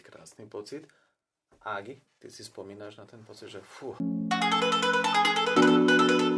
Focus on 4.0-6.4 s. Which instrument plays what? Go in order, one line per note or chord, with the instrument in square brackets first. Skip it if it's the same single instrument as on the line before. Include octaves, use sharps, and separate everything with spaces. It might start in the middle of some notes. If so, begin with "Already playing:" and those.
Already playing: [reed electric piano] F3 A3 C#4
[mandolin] F#4
G#4
A4
B4
A4
B4
B4
A4
G#4
G#4
A4
B4
[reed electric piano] F3 B3 D4 F#4 [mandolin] A4
[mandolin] B4
A4
B4
A4
B4
A4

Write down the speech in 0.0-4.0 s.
krásny pocit. Agi, ty si spomínaš na ten pocit, že fú,